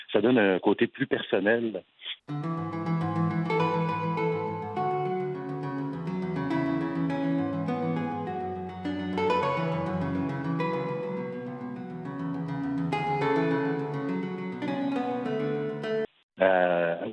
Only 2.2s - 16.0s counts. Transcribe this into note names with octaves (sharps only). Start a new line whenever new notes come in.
D3
E3
G#2
E3
E3
G#2
E3
E3
E3 A4
G#2 B4
E3
G#2 B4
E3
E3 A4
G#2
G#2
G#2
D2 F#4
D2
F#3
D2
C#3
D2
C#3
D2
E2
F#3
E2
C#3
C#3 E4
E2
C#3
E2
E3 C#4
E3
G#2
E3
G#2 B3
E3
G#2 G#4
G#2
F#2 F#4
F#2
F#2
F#3
F#2 D4
F#3
F#2 A4
F#2 B4
C#3 C#5
E3
F#2
F#2
C#3
E3
C#3
E3
F#3 B4
C#2
C#2
F#3
B2
B2
C#2
B2
F#3
E2
C#3
E2
E2
C#3
E2
E2
D2 G#4
D2
C#3 A4
E3
C#3
D2
D2
C#3
F#3
F#3
F#3
B2
D4
C#2 C#4
C#2
C#4
C#2 B3
B2
D2 A3
D3
D2
D2
A3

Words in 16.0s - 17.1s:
euh,